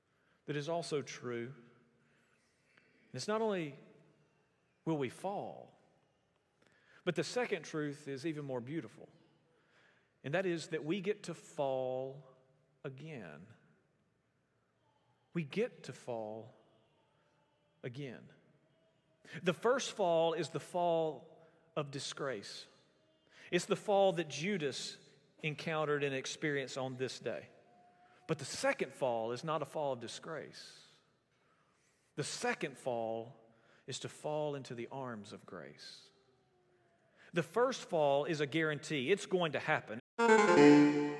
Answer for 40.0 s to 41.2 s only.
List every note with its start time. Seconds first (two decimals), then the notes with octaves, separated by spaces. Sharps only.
40.19 A#3
40.28 A3
40.38 G#3
40.47 F3
40.57 D3